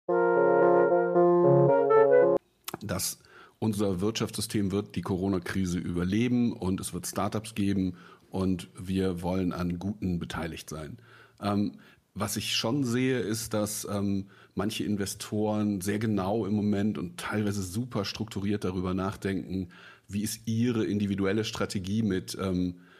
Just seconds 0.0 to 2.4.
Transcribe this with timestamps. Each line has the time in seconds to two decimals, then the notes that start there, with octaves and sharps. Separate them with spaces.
0.09 F3 A#4
0.36 C#3
0.62 F3
0.89 F3
1.15 F3
1.42 C#3
1.68 C#3 A#4
1.88 A4
1.95 C#3
2.08 B4
2.21 F3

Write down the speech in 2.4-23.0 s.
dass unser Wirtschaftssystem wird die Corona-Krise überleben und es wird Startups geben und wir wollen an Guten beteiligt sein. Ähm, was ich schon sehe, ist, dass ähm, manche Investoren sehr genau im Moment und teilweise super strukturiert darüber nachdenken, wie ist ihre individuelle Strategie mit ähm,